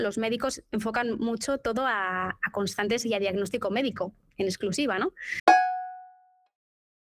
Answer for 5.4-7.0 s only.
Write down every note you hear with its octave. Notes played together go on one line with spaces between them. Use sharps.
F#5 G#5